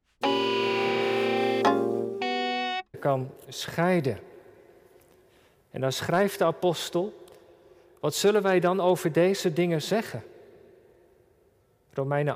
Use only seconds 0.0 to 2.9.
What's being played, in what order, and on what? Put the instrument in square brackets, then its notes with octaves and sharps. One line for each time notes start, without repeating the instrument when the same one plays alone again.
[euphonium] A#2 [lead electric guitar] C4 B4 [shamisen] C#4 [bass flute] G4
[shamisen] G#3 C#4 F4
[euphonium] B3 [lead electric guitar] F#4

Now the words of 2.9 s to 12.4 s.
kan scheiden. En dan schrijft de apostel, wat zullen wij dan over deze dingen zeggen? Romeinen